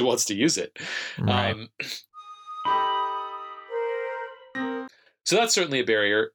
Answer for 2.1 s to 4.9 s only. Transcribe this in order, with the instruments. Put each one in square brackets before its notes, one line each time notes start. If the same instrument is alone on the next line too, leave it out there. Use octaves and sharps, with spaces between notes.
[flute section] D#6
[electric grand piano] D#4 G4 A4 [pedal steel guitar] B5
[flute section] A#4 C5
[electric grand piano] C4 A#6 [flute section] A#4 D#6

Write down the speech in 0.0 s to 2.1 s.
wants to use it. Right. Um,